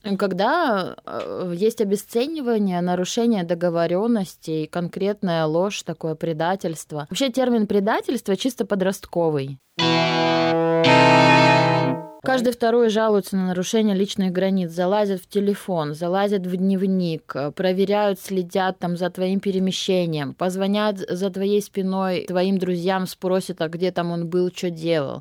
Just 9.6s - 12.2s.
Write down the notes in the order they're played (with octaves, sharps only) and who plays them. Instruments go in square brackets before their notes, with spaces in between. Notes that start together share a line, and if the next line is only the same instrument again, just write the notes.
[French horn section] E3 [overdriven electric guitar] F#4 B4
[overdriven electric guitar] C3 [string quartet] D#4 A4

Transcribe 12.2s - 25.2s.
Каждый второй жалуется на нарушение личных границ, залазят в телефон, залазят в дневник, э, проверяют, следят там за твоим перемещением, позвонят за твоей спиной твоим друзьям, спросят, а где там он был, что делал.